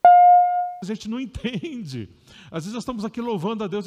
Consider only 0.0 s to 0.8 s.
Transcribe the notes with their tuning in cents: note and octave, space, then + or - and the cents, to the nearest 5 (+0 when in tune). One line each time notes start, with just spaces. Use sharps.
F5 +35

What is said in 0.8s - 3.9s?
gente não entende. Às vezes nós estamos aqui louvando a Deus